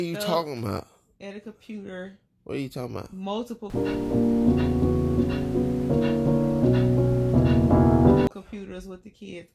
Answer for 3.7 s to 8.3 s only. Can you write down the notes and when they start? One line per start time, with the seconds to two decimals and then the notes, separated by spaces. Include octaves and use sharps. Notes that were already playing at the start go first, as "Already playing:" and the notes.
3.74 A#2 G3 A#3 D4 A#4
4.10 A#2 G3 A#3 D4 A#4
4.46 E2 C#3 E3 B3 F#4
4.82 E2 C#3 E3 B3 F#4
5.18 C#3 F#3 B3
5.53 C#3 F#3 B3
5.90 D3 A#3 E4 A#4 C#5
6.25 D3 A#3 E4 A#4 C#5
6.61 B1 B2 F#3 C#4
6.97 B1 B2 F#3 C#4
7.33 F#1 E2 B2 A#3 E4
7.69 F#1 E2 B2 A#3 E4
8.05 D3 G3 B3